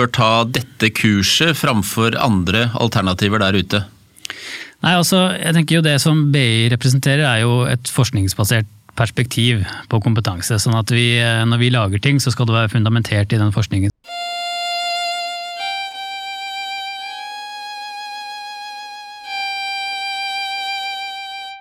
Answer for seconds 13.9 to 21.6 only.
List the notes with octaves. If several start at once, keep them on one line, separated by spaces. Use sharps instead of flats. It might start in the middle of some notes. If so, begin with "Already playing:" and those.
F5
G5
G5
G#5
G5